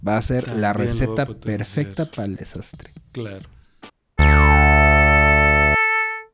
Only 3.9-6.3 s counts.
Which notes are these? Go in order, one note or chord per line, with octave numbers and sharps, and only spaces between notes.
D2 A4